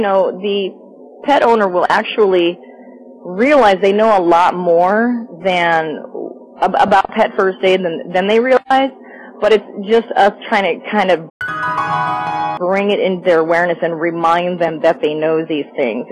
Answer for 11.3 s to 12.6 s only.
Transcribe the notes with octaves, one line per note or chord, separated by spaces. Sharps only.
F#6
D#3 D#6 G#6
D#3 B5 D#6
G#5 C#6
D#3
F#5 B5
D#3 F#5
D#3 G#5